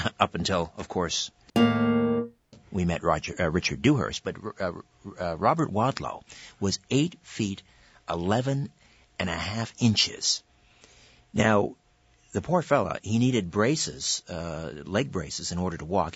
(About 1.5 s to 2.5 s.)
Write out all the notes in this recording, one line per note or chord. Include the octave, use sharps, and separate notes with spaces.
D#2 A2 A#3 F5